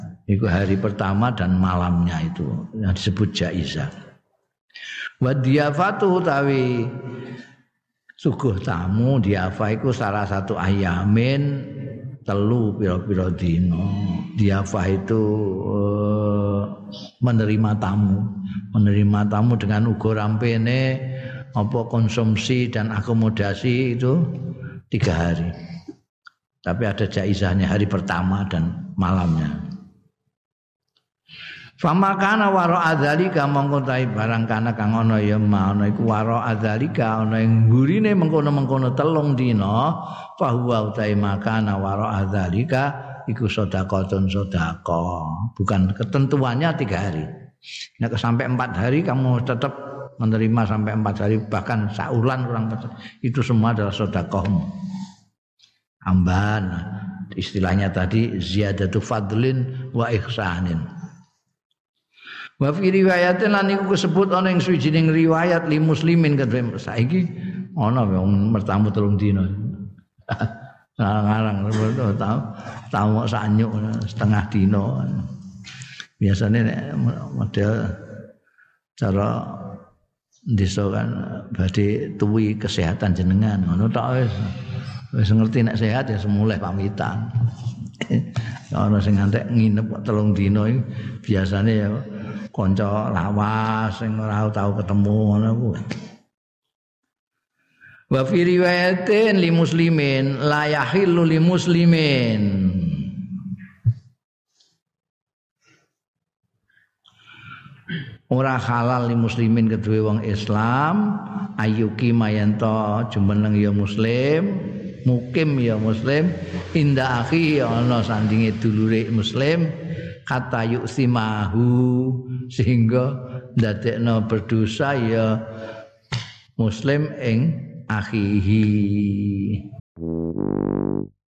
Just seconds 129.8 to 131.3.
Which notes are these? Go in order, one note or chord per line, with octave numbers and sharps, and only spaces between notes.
E2
G1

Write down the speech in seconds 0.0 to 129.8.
Itu hari pertama dan malamnya itu yang disebut jaizah. Wa diafatu tawi suguh tamu diafa iku salah satu ayamin telu pira-pira dino. Diafa itu uh, menerima tamu, menerima tamu dengan ugo rampene apa konsumsi dan akomodasi itu tiga hari. Tapi ada jaizahnya hari pertama dan malamnya. Fama kana waro adzalika mongko tai barang kana kang ana ya ana iku waro adzalika ana ing gurine mengkono-mengkono telung dina fahuwa utai makana waro adzalika iku sedekahun sedekah bukan ketentuannya tiga hari nek sampai empat hari kamu tetap menerima sampai empat hari bahkan saulan kurang itu semua adalah sedekahmu amban istilahnya tadi ziyadatu fadlin wa ihsanin Wa fi riwayatin lan iku disebut ana ing suwijining riwayat li muslimin kedhe saiki ana wong mertamu telung dina. Ngarang tahu tamu sanyuk setengah dina. Biasanya model cara desa kan badhe tuwi kesehatan jenengan ngono tok wis. Wis ngerti nek sehat ya semulai pamitan. Ana sing ngantek nginep kok telung dina biasane ya kanca lawas sing ora tau ketemu ngono kuwi. Wa fi riwayatin li muslimin la yahillu li muslimin. Ora halal li muslimin kedue wong Islam ayuki mayanto jumeneng ya muslim mukim ya muslim inda akhi ana sandinge dulure muslim kata yuksimahu sehingga ndadekno berdosa ya muslim ing akhihi